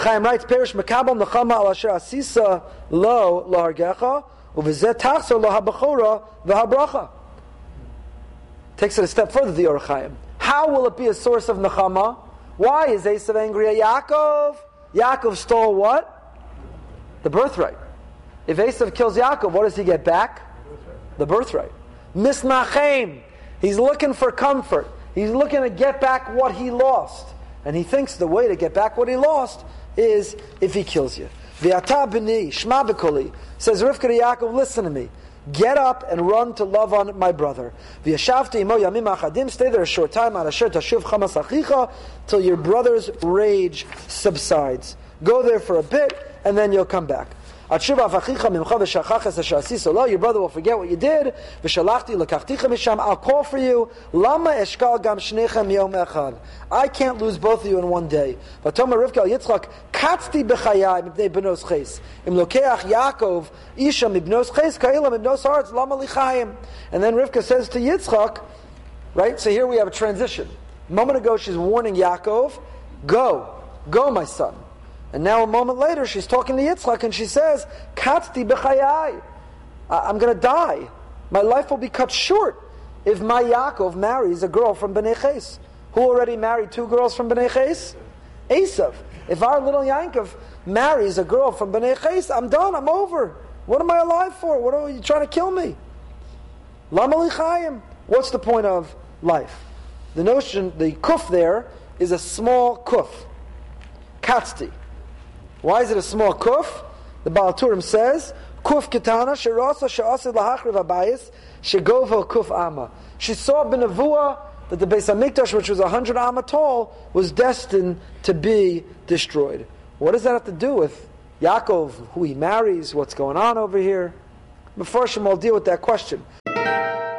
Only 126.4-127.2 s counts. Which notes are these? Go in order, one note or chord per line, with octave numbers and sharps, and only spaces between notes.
E5
A#4
G5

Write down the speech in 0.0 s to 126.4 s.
HaChaim writes, Perish mekabel nechama al asher asisa lo lahargecha, uvizet tachzor lo habachora v'habracha. Takes it a step further, the Ohr How will it be a source of nechama? Why is Esav angry at Yaakov? Yaakov stole what? The birthright. If Esav kills Yaakov, what does he get back? The birthright. Misnachem. He's looking for comfort. He's looking to get back what he lost. And he thinks the way to get back what he lost is if he kills you. V'ata b'ni, shma b'koli, says Rivka to Yaakov, listen to me. Get up and run to Lavan my brother. V'yashavti imo yamim stay there a short time, al asher chamas achicha, till your brother's rage subsides. Go there for a bit, and then you'll come back. Your brother will forget what you did. I'll call for you. I can't lose both of you in one day. And then Rivka says to Yitzchak, right? So here we have a transition. A moment ago she's warning Yaakov, go, go my son. And now a moment later, she's talking to Yitzchak and she says, Katzti b'chayai. I'm going to die. My life will be cut short if my Yaakov marries a girl from Bnei Ches. Who already married two girls from Bnei Ches? Esav. If our little Yaakov marries a girl from Bnei Ches, I'm done. I'm over. What am I alive for? What are you trying to kill me? Lama lichayim. What's the point of life? The notion, the kuf there, is a small kuf. Katzti. Why is it a small kuf? The Baal Turim says, Kuf kitana sherasa she'asid lahachriv abayis shegovo kuf ama. She saw benavua that the Beis Hamikdash, which was hundred amma tall, was destined to be destroyed. What does that have to do with Yaakov, who he marries, what's going on over here? Before Shemal deal with that question.